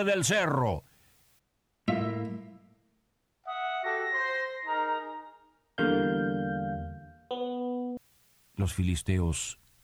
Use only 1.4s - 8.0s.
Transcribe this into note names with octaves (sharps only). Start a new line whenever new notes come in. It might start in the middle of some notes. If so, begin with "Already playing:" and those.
A2 A#3 F4 E5
E5 F#5 D#6
F#4 G4 A4 A#6
C5 C6
D#4 G#4 A#4 A#5
E2 D3 G3 A#3 F5 G6
B3